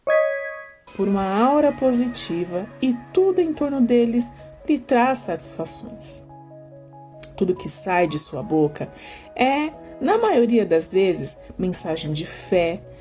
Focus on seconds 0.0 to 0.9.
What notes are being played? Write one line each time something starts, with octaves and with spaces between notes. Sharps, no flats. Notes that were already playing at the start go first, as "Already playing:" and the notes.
C#5 D#5 G#6 B6